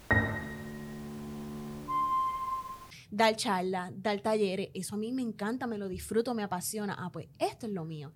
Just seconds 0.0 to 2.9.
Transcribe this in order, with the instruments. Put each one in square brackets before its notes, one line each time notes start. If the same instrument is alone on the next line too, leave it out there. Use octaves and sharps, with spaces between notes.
[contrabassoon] D2 [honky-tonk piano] A#6
[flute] C6